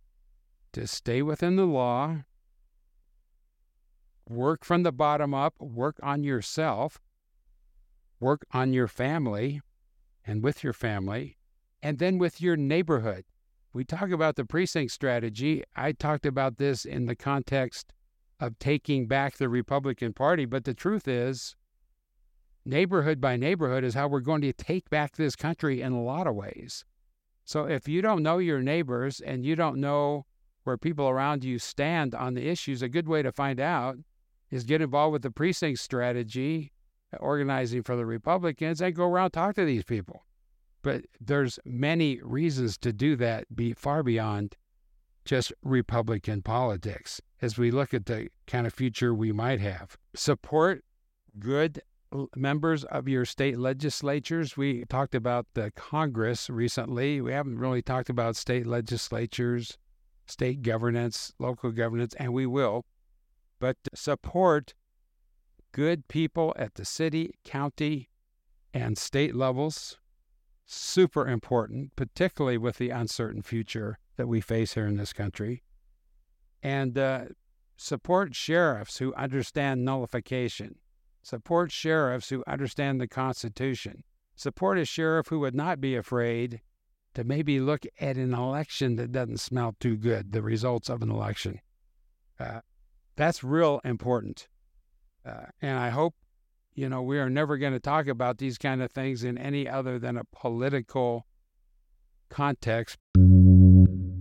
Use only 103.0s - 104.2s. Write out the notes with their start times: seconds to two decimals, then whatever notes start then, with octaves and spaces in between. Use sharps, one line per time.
103.15 F#2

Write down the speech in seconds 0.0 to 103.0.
to stay within the law, work from the bottom up, work on yourself, work on your family and with your family, and then with your neighborhood we talk about the precinct strategy. I talked about this in the context of taking back the Republican Party, but the truth is, neighborhood by neighborhood is how we're going to take back this country in a lot of ways. So if you don't know your neighbors and you don't know where people around you stand on the issues, a good way to find out is get involved with the precinct strategy, organizing for the Republicans, and go around talk to these people. But there's many reasons to do that be far beyond just Republican politics as we look at the kind of future we might have. Support good members of your state legislatures. We talked about the Congress recently. We haven't really talked about state legislatures, state governance, local governance, and we will. But support good people at the city, county, and state levels super important, particularly with the uncertain future that we face here in this country. And uh, support sheriffs who understand nullification. Support sheriffs who understand the Constitution. Support a sheriff who would not be afraid to maybe look at an election that doesn't smell too good, the results of an election. Uh, that's real important. Uh, and I hope you know, we are never going to talk about these kind of things in any other than a political context.